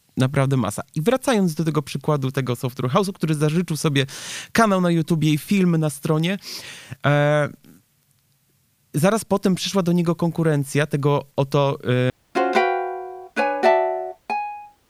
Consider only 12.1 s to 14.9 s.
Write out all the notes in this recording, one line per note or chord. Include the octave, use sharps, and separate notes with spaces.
C#4 F4 F#4 C5
F#4 B4 F5 G5
D4 B4 C#5 G#5
F#4 D5 E5 A5
G#5